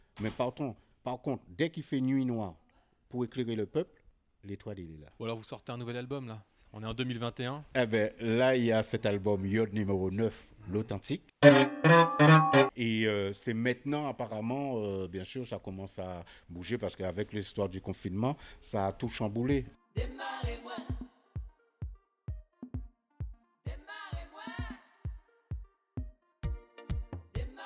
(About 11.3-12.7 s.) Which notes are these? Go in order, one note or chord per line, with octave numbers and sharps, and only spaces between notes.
C#3
C3
D#3
E3
D3
D#3
C3